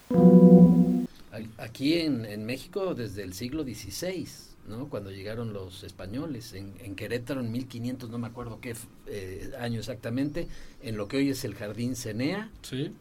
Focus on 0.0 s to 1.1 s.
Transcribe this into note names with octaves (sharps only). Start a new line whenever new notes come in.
F3 F#3 B3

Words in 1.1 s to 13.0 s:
Aquí en, en México desde el siglo XVI, ¿no? Cuando llegaron los españoles, en, en Querétaro en 1500, no me acuerdo qué eh, año exactamente, en lo que hoy es el Jardín Cenea, Sí.